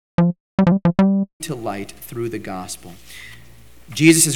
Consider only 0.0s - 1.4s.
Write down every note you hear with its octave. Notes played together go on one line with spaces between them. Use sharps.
F3
G3
F3
G3
F3
G3